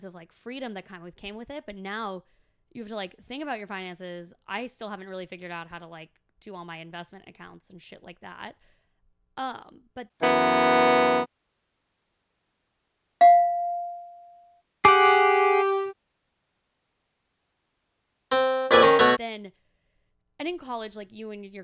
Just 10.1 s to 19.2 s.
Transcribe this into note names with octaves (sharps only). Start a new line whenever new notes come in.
F#2 E3 B3
F5
G4 G#4 F#5 D6
C4
A#1 F2 E4 B4 D5 G#5
D#3 C#4
B2 A3 F#4 C#5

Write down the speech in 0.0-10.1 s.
of like freedom that kind of came with it. But now you have to like think about your finances. I still haven't really figured out how to like do all my investment accounts and shit like that. Um, but